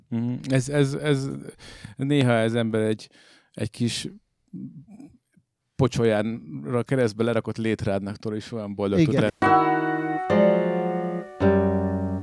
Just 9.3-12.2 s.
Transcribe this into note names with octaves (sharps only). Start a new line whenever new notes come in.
D#3 E4 F#4 F#5 E6
F3 F#3 G#3 D5
F#2 G3